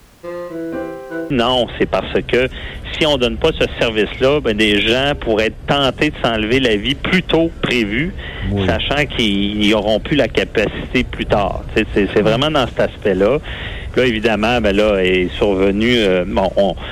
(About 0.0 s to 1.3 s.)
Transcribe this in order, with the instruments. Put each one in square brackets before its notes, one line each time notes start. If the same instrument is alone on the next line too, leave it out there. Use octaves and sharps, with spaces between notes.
[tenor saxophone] F3
E3
[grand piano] C4 G4
[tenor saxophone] E3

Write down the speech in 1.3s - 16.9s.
Non, c'est parce que si on donne pas ce service-là, ben, des gens pourraient être tentés de s'enlever la vie plus tôt que prévu, Oui. sachant qu'ils n'auront plus la capacité plus tard. C'est c'est vraiment dans cet aspect-là. Puis Là, évidemment, ben là, est survenu, euh, bon, on-